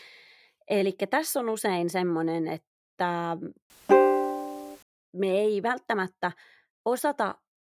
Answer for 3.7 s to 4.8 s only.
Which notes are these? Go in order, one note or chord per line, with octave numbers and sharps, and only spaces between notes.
D4 G4 C5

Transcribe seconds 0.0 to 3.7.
Eli tässä on usein semmoinen, että